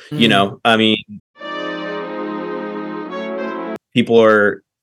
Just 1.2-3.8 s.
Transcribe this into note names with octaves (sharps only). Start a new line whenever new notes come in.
F3 G#3 C4 D#4 D5
F#3 A3 C#4 E4 C#5
C5